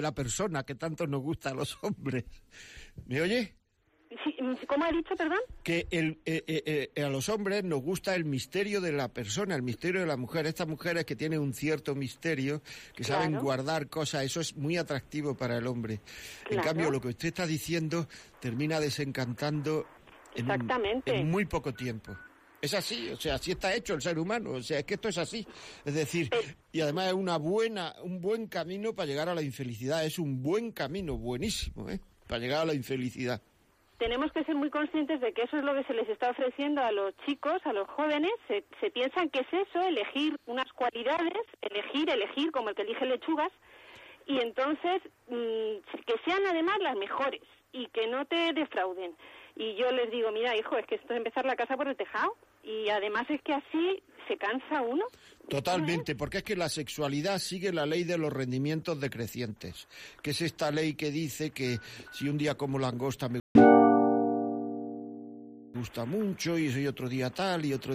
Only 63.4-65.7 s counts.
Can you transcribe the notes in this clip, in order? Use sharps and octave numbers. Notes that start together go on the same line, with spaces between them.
A#3 D4 G4 F#5